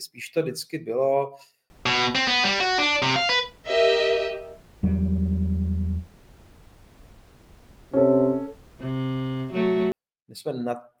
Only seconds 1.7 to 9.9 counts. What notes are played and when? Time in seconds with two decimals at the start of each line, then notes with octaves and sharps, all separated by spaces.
1.86 B2
2.15 C4
2.27 B3
2.44 G3
2.60 F#4
2.78 D4
3.02 C3
3.16 F5
3.29 B4
3.69 G4 A#4 D#5 E5
4.83 E2 F#3 G3
7.93 C3 C#4 A4
8.80 C3
9.53 F#3 A3